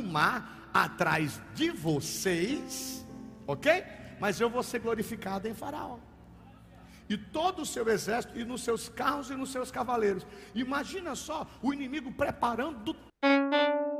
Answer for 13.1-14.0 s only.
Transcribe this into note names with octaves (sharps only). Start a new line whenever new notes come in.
C#4
D4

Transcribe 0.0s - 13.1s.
mar atrás de vocês, ok? Mas eu vou ser glorificado em Faraó. E todo o seu exército, e nos seus carros e nos seus cavaleiros. Imagina só o inimigo preparando